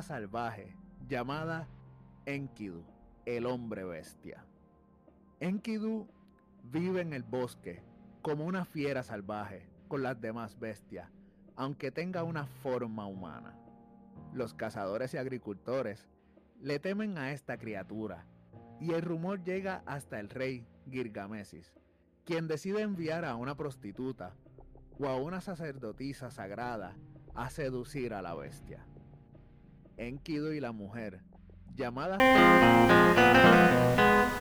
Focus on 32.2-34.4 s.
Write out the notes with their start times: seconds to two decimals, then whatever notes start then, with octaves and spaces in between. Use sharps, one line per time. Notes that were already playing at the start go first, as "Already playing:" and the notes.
Already playing: C4
32.35 F3 G#3
32.62 A#2
32.90 F3 G#3
33.17 A#2 B3
33.35 C4
33.44 F3 G#3 A#3
33.52 B3
33.71 B2
33.98 G#3 B3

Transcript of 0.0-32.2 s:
salvaje llamada Enkidu, el hombre bestia. Enkidu vive en el bosque como una fiera salvaje con las demás bestias aunque tenga una forma humana. Los cazadores y agricultores le temen a esta criatura y el rumor llega hasta el rey Girgamesis, quien decide enviar a una prostituta o a una sacerdotisa sagrada a seducir a la bestia. Enkidu y la mujer, llamada